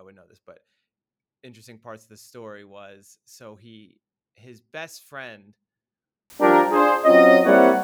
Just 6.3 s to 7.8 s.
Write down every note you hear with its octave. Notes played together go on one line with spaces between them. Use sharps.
F3 G3 D4 F4 G4 A#4
D4 F4 G#4 C5
F#3 C4 C#4 F4 D#5
G3 A#3 C4 E4 C#5 F#5